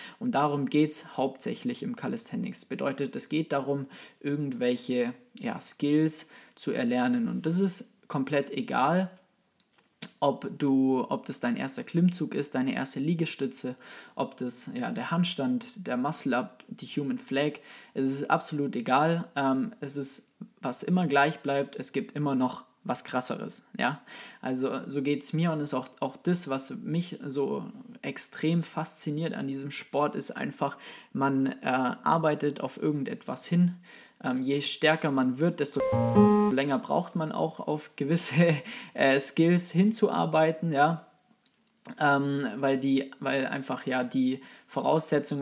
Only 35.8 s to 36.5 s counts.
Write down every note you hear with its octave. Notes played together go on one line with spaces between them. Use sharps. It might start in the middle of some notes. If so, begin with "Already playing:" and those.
Already playing: C5
A#2
G#3